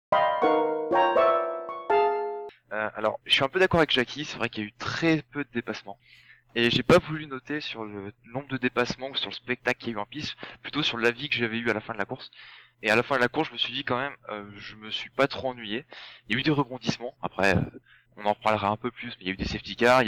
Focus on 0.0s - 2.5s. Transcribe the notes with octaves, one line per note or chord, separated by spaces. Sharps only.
D5 D#5 F5 G5 B5 C6
D#4 A#4 B4 F5 F#5 C#6
F4 C#5 G5 A#5
B4 C5 D5 E5 C#6 E6
C#6
G#4 F5 A5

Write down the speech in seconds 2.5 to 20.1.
Euh, alors, je suis un peu d'accord avec Jackie, c'est vrai qu'il y a eu très peu de dépassements. Et j'ai pas voulu noter sur le nombre de dépassements ou sur le spectacle qu'il y a eu en piste, plutôt sur l'avis que j'avais eu à la fin de la course. Et à la fin de la course, je me suis dit quand même, euh, je me suis pas trop ennuyé. Il y a eu des rebondissements. Après, euh, on en parlera un peu plus, mais il y a eu des safety cars, il